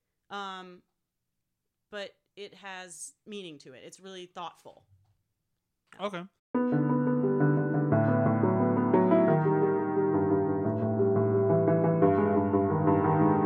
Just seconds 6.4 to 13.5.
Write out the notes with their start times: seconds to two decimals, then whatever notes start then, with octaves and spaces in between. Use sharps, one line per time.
6.54 B3
6.72 D3
6.89 B3
7.07 B3
7.23 G3
7.40 D3
7.57 D3
7.74 D3
7.92 A2
8.08 B3
8.26 A2
8.43 F#3
8.60 B3
8.77 B3
8.94 F#3
9.11 E4
9.28 D#3
9.45 G3
9.62 G3
9.79 G3
9.96 G3
10.13 G2
10.31 G2
10.48 G2
10.65 A2
10.82 A2
10.99 G3
11.16 A2
11.33 G3
11.50 E3
11.68 E3
11.84 E3
12.02 G2
12.18 G#3
12.36 G2
12.53 G2
12.70 D#3
12.87 G2
13.04 D#3
13.21 G#3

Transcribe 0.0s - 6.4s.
Um, but it has meaning to it. It's really thoughtful. Okay.